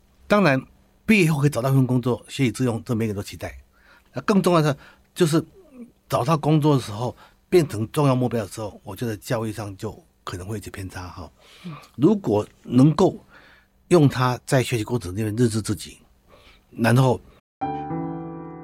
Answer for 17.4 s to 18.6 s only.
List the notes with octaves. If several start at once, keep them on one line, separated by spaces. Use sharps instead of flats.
D2 G5
E3